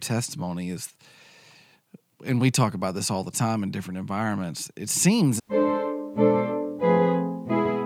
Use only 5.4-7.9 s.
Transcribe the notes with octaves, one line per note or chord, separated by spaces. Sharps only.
G#3 D4 A4 C5
B2 G#3 D4 A4 C5
F3 A3 C4 G#4 B4
B2 G#3 B3 E4 G#4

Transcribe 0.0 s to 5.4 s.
testimony is, and we talk about this all the time in different environments. It seems